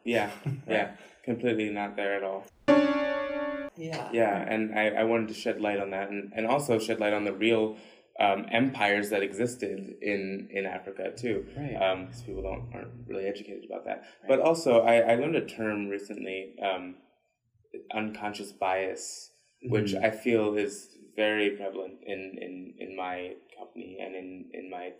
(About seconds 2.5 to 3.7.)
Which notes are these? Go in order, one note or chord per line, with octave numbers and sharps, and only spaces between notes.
C#4 D4